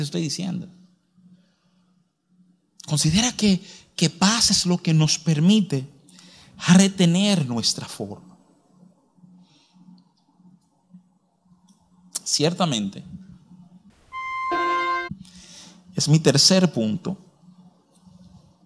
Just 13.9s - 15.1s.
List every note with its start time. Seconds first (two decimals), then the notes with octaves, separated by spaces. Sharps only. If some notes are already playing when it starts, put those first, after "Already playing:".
14.14 C6
14.51 F4 C5